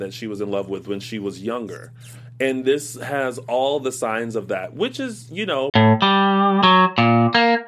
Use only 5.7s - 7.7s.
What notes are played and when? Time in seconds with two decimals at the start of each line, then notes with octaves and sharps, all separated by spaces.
5.75 A2
6.02 G3
6.63 F#3
6.98 A#2
7.35 A#3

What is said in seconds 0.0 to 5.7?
that she was in love with when she was younger. And this has all the signs of that, which is, you know,